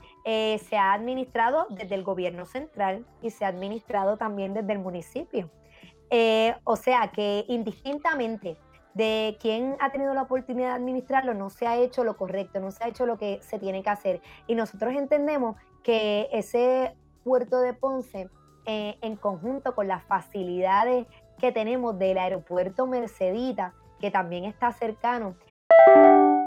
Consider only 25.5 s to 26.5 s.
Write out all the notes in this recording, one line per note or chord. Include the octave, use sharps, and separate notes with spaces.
E5
G5
G4
D4
F#5